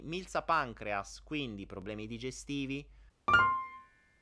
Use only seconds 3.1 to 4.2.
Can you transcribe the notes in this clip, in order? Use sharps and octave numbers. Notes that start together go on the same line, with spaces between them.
D6
F6
C6